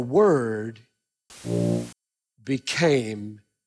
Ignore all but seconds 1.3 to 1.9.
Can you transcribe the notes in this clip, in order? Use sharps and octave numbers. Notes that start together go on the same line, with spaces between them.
A#1